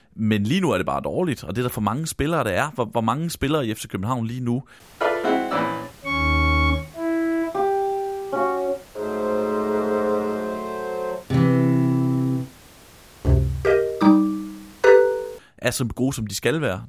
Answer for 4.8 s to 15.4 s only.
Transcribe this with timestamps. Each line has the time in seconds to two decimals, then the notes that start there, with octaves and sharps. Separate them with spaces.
5.01 F4 A4 B4 D5 E5
5.23 G#3 C4 E4 F#4
5.51 A#1 E3 C#4 D5 E6
6.05 D#2 C#4 C#6
6.96 E4
7.55 G4
8.32 C#4 F#4
8.96 G#2 F#3 A3 C5
11.30 C3 E3
13.25 C#2 F#2 C3
13.65 G4 A#4 D#5
14.01 G3 D#4 D6
14.84 G4 A4 B4 A#5 F#6